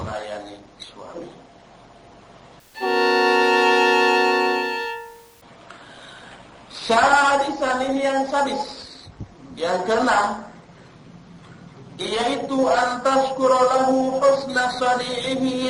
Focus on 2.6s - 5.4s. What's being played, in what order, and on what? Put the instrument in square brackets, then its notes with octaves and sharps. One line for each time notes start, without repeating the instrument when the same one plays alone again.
[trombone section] B3 C#4 F#4 [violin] A#4 A5